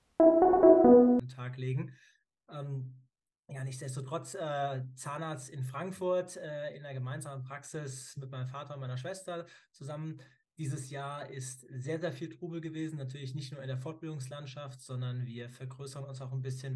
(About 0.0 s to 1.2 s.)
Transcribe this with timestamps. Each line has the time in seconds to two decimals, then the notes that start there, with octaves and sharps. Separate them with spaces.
0.20 E4
0.42 F#4
0.53 F#4
0.63 E4
0.84 B3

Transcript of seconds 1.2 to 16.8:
den Tag legen. Ähm, ja, nichtsdestotrotz äh, Zahnarzt in Frankfurt äh, in der gemeinsamen Praxis mit meinem Vater und meiner Schwester zusammen dieses Jahr ist sehr, sehr viel Trubel gewesen. Natürlich nicht nur in der Fortbildungslandschaft, sondern wir vergrößern uns auch ein bisschen.